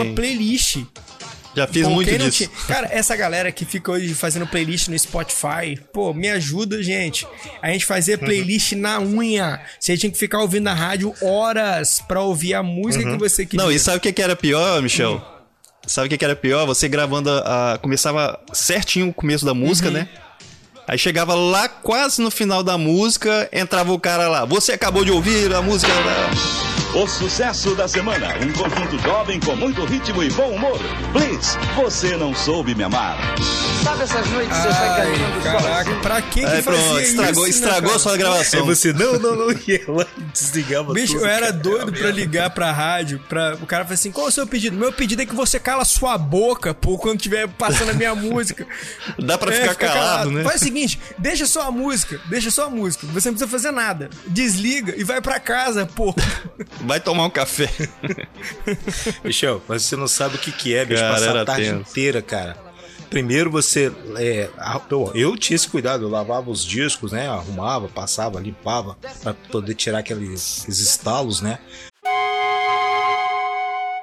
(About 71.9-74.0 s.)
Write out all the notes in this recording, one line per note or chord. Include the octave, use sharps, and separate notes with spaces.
G#4 F#5 C6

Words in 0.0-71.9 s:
uma playlist Já fiz Pô, muito disso. tinha- Cara, essa galera que fica hoje fazendo playlist no Spotify, pô, me ajuda, gente. A gente fazia Uhum. playlist na unha. Você tinha que ficar ouvindo na rádio horas pra ouvir a música que você queria. Uhum. Não, e sabe o que, era pior, Michel? Sabe o que, era pior? Você gravando a, a- Começava certinho o começo da música, Uhum. né? Aí chegava lá, quase no final da música, entrava o cara lá. Você acabou de ouvir a música da. O sucesso da semana, um conjunto jovem com muito ritmo e bom humor. Blitz, você não soube me amar. Sabe essas noites que você sai Ai, cantando caraca, sozinho? pra que que Aí fazia pronto, estragou, isso, né, estragou a sua Aí gravação. você, não, não, não, e desligava Bicho, tudo. eu era cara. doido pra ligar pra rádio, pra... o cara falou assim, qual é o seu pedido? Meu pedido é que você cala sua boca, pô, quando tiver passando a minha música. Dá pra É, ficar fica calado, né? Faz o seguinte, deixa só a música, deixa só a música, você não precisa fazer nada. Desliga e vai pra casa, pô. Vai tomar um café. Michel, mas você não sabe o que, que é, bicho, Cara, passar a tarde tenso. inteira, cara. Primeiro você. É, eu, tinha esse cuidado, eu lavava os discos, né? Arrumava, passava, limpava, pra poder tirar aqueles, aqueles estalos, né?